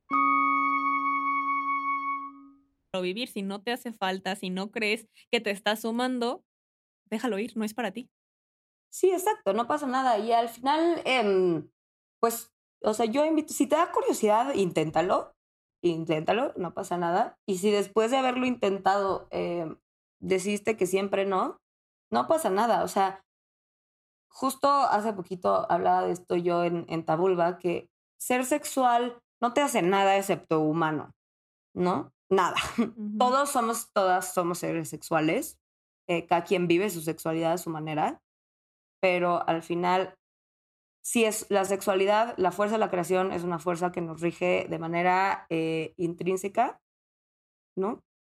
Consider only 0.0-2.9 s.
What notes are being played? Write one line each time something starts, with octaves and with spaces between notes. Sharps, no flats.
C#4 C#6 D#6